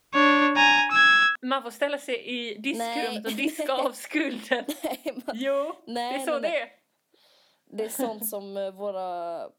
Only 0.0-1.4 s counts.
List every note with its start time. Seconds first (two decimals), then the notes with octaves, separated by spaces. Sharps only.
0.14 D4 C#5
0.56 G#5 A#5
0.91 E6 G#6